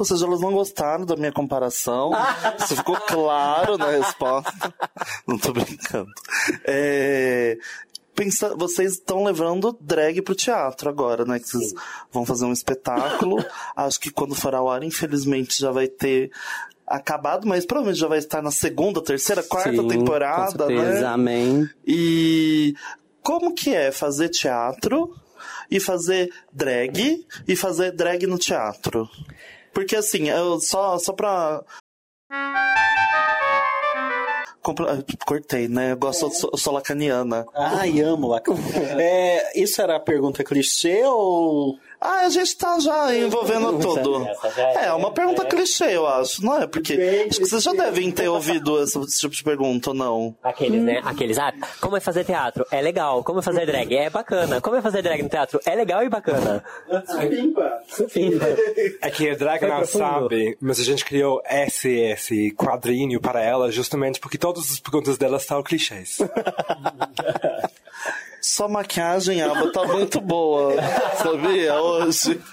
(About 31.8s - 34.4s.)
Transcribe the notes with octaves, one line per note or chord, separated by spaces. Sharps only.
C#4
G5
A5
G5
D#5
A5
C#5
C6
D5
C4
B4
A5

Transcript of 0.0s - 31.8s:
Ou seja, elas não gostaram da minha comparação. Isso ficou claro na resposta. Não tô brincando. É, pensa, vocês estão levando drag pro teatro agora, né? Que vocês vão fazer um espetáculo. Acho que quando for ao ar, infelizmente, já vai ter acabado, mas provavelmente já vai estar na segunda, terceira, quarta Sim, temporada, com certeza, né? Amém. E como que é fazer teatro e fazer drag e fazer drag no teatro? Porque assim, eu só, só pra.